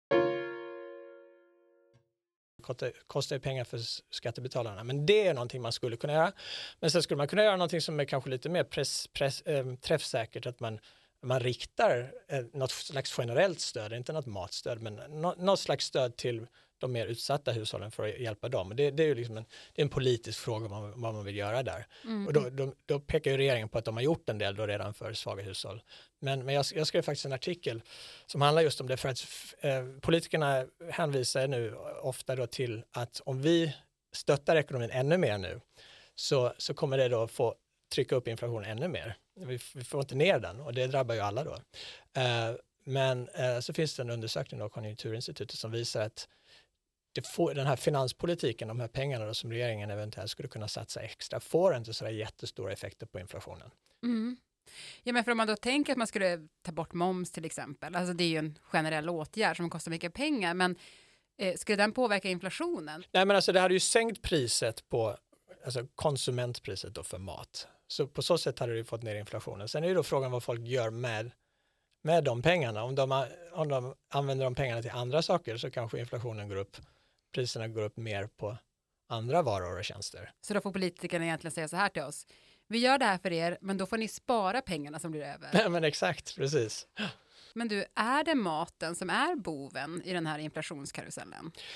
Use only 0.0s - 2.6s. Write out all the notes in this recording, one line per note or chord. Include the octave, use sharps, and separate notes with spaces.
F4 A#4 C#5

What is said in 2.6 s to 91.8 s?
kostar, kostar ju pengar för skattebetalarna. Men det är någonting man skulle kunna göra. Men sen skulle man kunna göra någonting som är kanske lite mer press, press, äh, träffsäkert, att man man riktar eh, något slags generellt stöd, inte något matstöd, men något slags stöd till de mer utsatta hushållen för att hjälpa dem. Det, det är ju liksom en, det är en politisk fråga man, vad man vill göra där. Mm. Och då, då, då, pekar ju regeringen på att de har gjort en del då redan för svaga hushåll. Men, men jag, jag skrev faktiskt en artikel som handlar just om det för att eh, politikerna hänvisar nu ofta då till att om vi stöttar ekonomin ännu mer nu så, så kommer det då få trycka upp inflationen ännu mer. Vi, vi får inte ner den och det drabbar ju alla då. Eh, men eh, så finns det en undersökning av Konjunkturinstitutet som visar att får, den här finanspolitiken, de här pengarna som regeringen eventuellt skulle kunna satsa extra, får inte sådär jättestora effekter på inflationen. Mm. Ja, men för om man då tänker att man skulle ta bort moms till exempel, alltså det är ju en generell åtgärd som kostar mycket pengar, men eh, skulle den påverka inflationen? Nej, men alltså det hade ju sänkt priset på alltså konsumentpriset då för mat. Så på så sätt hade det fått ner inflationen. Sen är ju då frågan vad folk gör med med de pengarna. Om de, om de använder de pengarna till andra saker så kanske inflationen går upp, priserna går upp mer på andra varor och tjänster. Så då får politikerna egentligen säga så här till oss. Vi gör det här för er, men då får ni spara pengarna som blir över. Nej, men exakt, precis. Men du, är det maten som är boven i den här inflationskarusellen?